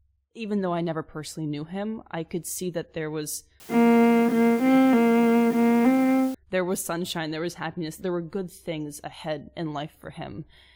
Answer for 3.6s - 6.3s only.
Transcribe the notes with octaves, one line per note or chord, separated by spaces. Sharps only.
A#3
A#3
C4
A#3
A#3
C4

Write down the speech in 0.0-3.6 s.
even though I never personally knew him, I could see that there was